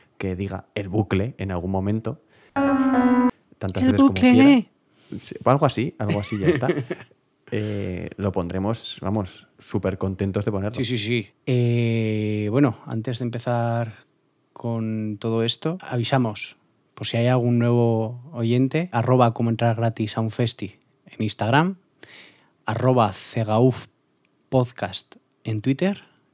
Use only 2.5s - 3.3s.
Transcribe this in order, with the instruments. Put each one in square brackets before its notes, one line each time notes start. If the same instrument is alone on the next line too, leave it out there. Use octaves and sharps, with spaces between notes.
[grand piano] C#4
C4
B3